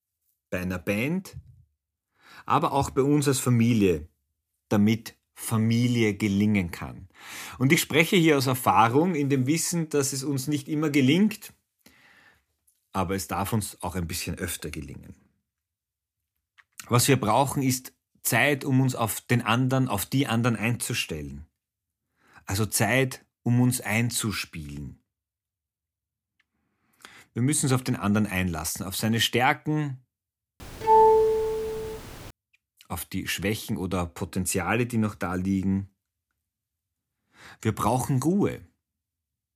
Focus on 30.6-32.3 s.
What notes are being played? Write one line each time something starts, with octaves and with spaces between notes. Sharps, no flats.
A3 A4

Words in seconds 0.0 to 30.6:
bei einer Band, aber auch bei uns als Familie, damit Familie gelingen kann? Und ich spreche hier aus Erfahrung in dem Wissen, dass es uns nicht immer gelingt, aber es darf uns auch ein bisschen öfter gelingen. Was wir brauchen, ist Zeit, um uns auf den anderen, auf die anderen einzustellen. Also Zeit, um uns einzuspielen. Wir müssen uns auf den anderen einlassen, auf seine Stärken,